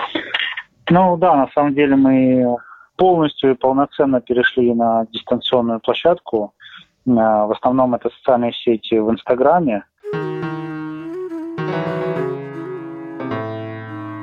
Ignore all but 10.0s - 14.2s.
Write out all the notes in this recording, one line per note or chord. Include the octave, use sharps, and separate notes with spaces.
G#4
D#3
F#4
D#3 E4
D#4
E4
F#4
E4
D#4
E4
D#3 F#4
F#3
E3
E3 F#4
E3
C#3 F#4
E4
F#4
E4
C3
A2
D#4